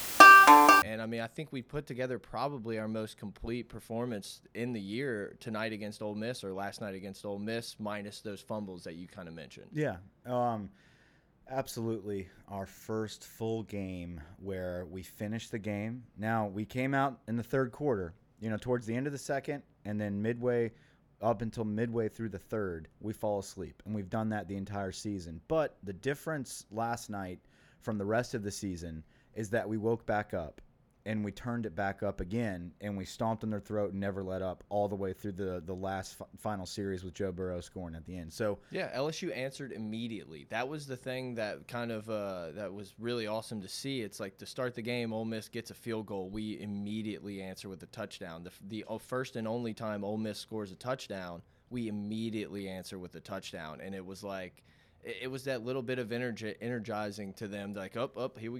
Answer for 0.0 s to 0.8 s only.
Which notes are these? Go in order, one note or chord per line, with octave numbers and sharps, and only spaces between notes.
G4
D3
G4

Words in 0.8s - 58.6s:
And I mean, I think we put together probably our most complete performance in the year tonight against Ole Miss or last night against Ole Miss, minus those fumbles that you kind of mentioned. Yeah, um, absolutely. Our first full game where we finished the game. Now we came out in the third quarter. You know, towards the end of the second, and then midway up until midway through the third, we fall asleep, and we've done that the entire season. But the difference last night from the rest of the season is that we woke back up and we turned it back up again and we stomped on their throat and never let up all the way through the the last fi- final series with Joe Burrow scoring at the end. So Yeah, LSU answered immediately. That was the thing that kind of uh, that was really awesome to see. It's like to start the game, Ole Miss gets a field goal, we immediately answer with a touchdown. The the uh, first and only time Ole Miss scores a touchdown, we immediately answer with a touchdown, and it was like. It was that little bit of energy, energizing to them, like, up, up, here we